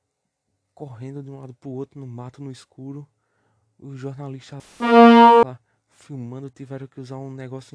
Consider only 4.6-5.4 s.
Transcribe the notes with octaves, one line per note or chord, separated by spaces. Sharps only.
A#3